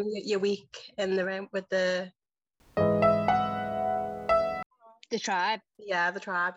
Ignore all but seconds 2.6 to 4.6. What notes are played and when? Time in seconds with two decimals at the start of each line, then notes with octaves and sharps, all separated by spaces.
2.77 G#2 E3 G#3 D#5
3.02 E5
3.28 F#5
4.29 E5